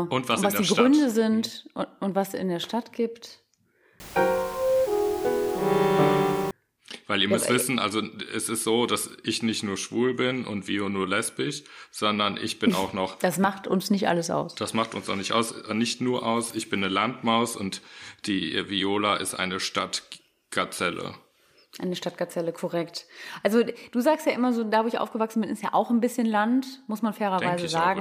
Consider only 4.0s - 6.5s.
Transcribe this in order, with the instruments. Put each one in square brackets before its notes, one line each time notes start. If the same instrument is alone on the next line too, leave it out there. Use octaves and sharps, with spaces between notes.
[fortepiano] F#3 A#4 G5 [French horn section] C5
[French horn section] E4 F#4 G#4
[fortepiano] B3
[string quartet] D#3 F#3 G3
[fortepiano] D3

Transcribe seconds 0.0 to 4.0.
Und was und was die Stadt. Gründe sind und, und was in der Stadt gibt.